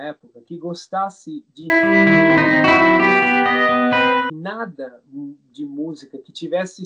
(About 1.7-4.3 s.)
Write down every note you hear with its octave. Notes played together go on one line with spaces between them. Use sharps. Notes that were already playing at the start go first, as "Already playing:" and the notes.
Already playing: E4
G3
D#3 E4
C4
D#4
C4
F#4
E4
F#3
B3 G4
B3
B3 D#5
B3
C4 B4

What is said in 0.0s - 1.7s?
época que gostasse de